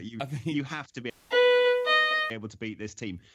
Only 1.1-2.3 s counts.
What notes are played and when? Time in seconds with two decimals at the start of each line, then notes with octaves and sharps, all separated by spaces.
1.31 B4
1.86 D#5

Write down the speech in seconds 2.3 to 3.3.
able to beat this team